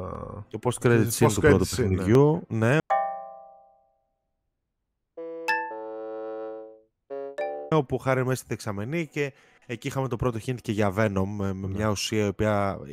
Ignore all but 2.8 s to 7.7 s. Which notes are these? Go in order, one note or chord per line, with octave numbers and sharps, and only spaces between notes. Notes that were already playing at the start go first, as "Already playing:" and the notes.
C#5 D#5 E5 G5 C6 D6
E3
A5 G#6 A6
A2
C#3
D2 D5 G5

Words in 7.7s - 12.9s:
όπου Χάρη μέσα στη δεξαμενή και εκεί είχαμε το πρώτο hint και για Venom με, με Ναι. μια ουσία η οποία